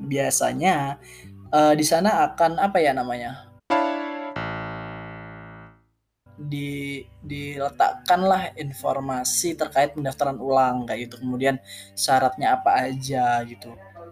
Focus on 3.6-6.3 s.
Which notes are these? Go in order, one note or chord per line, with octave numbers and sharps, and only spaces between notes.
D4 E4 C#5 F5 A5 B5
A1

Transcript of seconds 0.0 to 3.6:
Biasanya uh, di sana akan apa ya namanya?